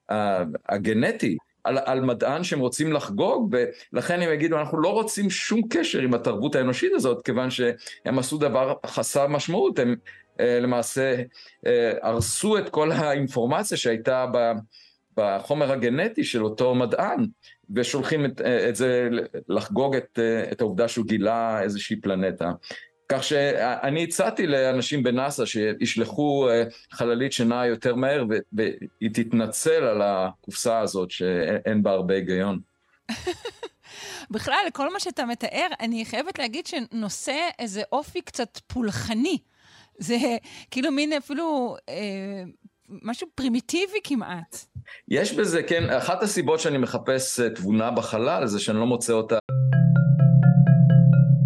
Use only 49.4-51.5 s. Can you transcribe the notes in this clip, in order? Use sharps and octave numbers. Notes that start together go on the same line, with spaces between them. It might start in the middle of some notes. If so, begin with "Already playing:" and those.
C3
C3 E3
C#3
C3 E3
C#3 F3
C3 E3
C3 E3
C#3